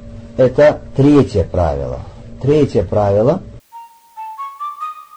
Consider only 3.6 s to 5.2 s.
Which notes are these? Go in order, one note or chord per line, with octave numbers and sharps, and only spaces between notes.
A#5
A5
C#6
D6
D#6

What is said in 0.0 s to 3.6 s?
это третье правило. Третье правило